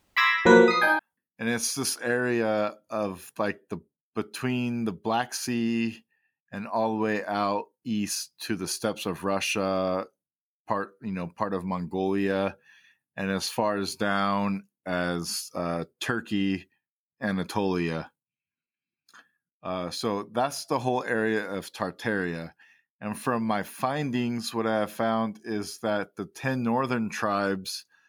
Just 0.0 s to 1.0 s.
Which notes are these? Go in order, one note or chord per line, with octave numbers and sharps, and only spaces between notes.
B5 C6 D6 E6 G#6 A#6
F3 F#3 A#3 B4 B6
D#6 C7
D#4 G5 G#5